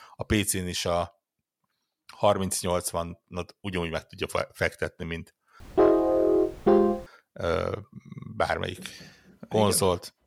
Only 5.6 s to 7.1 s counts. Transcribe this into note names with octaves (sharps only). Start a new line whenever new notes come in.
E4 F#4 G#4 C5 D#5
G#3 F4 G4 C5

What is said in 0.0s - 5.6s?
a PC-n is a 30-80-not ugyanúgy meg tudja fektetni, mint